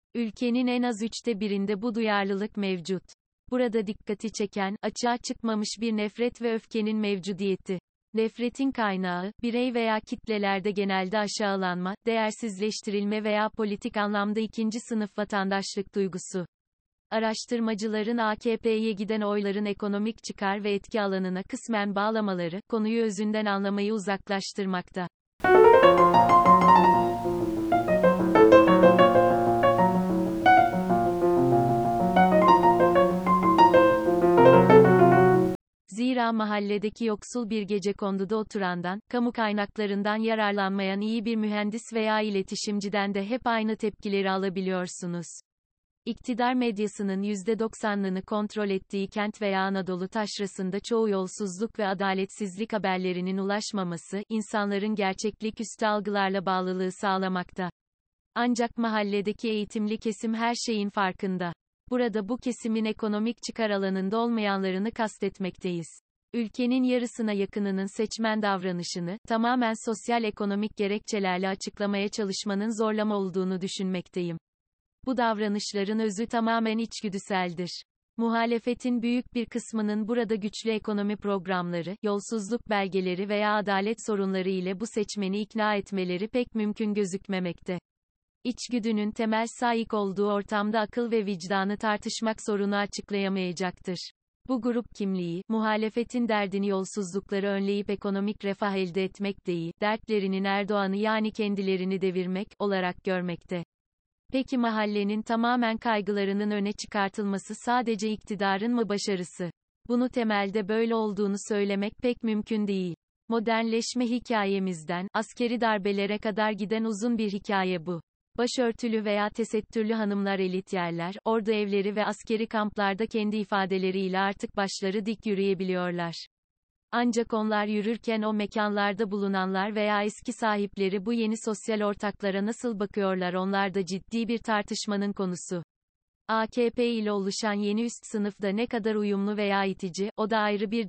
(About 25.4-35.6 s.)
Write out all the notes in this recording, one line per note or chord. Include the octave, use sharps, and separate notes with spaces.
F#4
A4
A#4
C5
F3 C#5
F3 C6
A#2 A#5
A#2 C6
F#3 C6
F#3 C6
A#5
F3 A5
A#5
A#2
A#2
F3
A2
A2
A#2 F5
F#3 D#5
F#3 C5
A2
A2 A4
A2 C5
F#3 C#5
A#2 C5
A#2 C#5
A#2 C5
A#2
A#2
A#2 C#5
F#3 A#5
F#3
A2
A2
A2 F#5
A#2 F5
F#3
A#2
F3
F3
C3
A#2
A#2
A#2
F#3
F#3 F#5
A2 D#5
C6
F3 A#5
A#2 A#5
F3 C5
F#3 C#5
F#3
F#3 C6
A2 C6
F3 A#5
A2 C5
A2
F3
F3
C3 A#4
C5
F#3 A#4
C3 A4
F#3 F#4
C3 F4
F#3 F#4
A2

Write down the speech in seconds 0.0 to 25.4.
Ülkenin en az üçte birinde bu duyarlılık mevcut. Burada dikkati çeken, açığa çıkmamış bir nefret ve öfkenin mevcudiyeti. Nefretin kaynağı, birey veya kitlelerde genelde aşağılanma, değersizleştirilme veya politik anlamda ikinci sınıf vatandaşlık duygusu. Araştırmacıların AKP'ye giden oyların ekonomik çıkar ve etki alanına kısmen bağlamaları, konuyu özünden anlamayı uzaklaştırmakta.